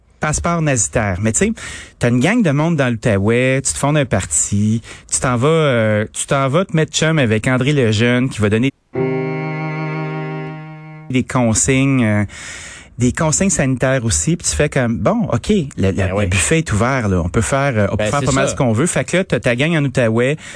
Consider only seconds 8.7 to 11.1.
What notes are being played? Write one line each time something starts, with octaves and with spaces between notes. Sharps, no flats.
C3 D#3